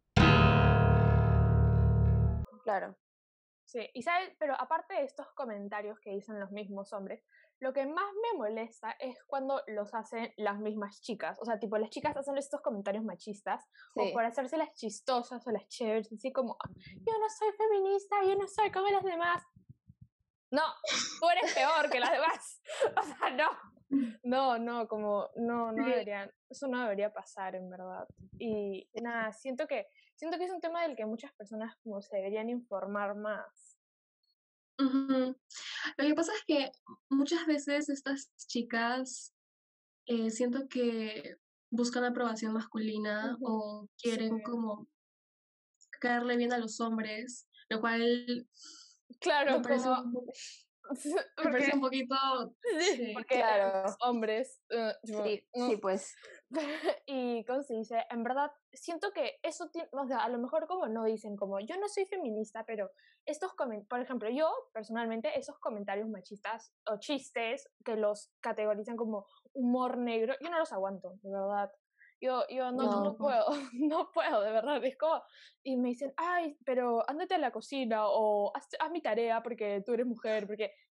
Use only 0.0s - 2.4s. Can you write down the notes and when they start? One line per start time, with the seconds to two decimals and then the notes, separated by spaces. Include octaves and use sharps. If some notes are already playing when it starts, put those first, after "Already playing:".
0.16 D1 D#2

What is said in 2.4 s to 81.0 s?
Claro. Sí, y sabes, pero aparte de estos comentarios que dicen los mismos hombres, lo que más me molesta es cuando los hacen las mismas chicas. O sea, tipo, las chicas hacen estos comentarios machistas o por hacerse las chistosas o las chéveres, así como, yo no soy feminista, yo no soy como las demás. No, tú eres peor que las demás. O sea, no. No, no, como, no, no deberían, eso no debería pasar en verdad. Y nada, siento que, siento que es un tema del que muchas personas como se deberían informar más. Lo que pasa es que muchas veces estas chicas eh, siento que buscan aprobación masculina o quieren como caerle bien a los hombres, lo cual Claro, parece, un, un poquito... Sí, porque claro. hombres... Uh, sí, sí, pues. y, ¿cómo se dice? En verdad, siento que eso tiene... O sea, a lo mejor como no dicen como, yo no soy feminista, pero estos comentarios... Por ejemplo, yo, personalmente, esos comentarios machistas o chistes que los categorizan como humor negro, yo no los aguanto, de verdad. Yo, yo no, no, puedo, no puedo, de verdad. Es como, y me dicen, ay, pero ándate a la cocina o haz, mi tarea porque tú eres mujer, porque...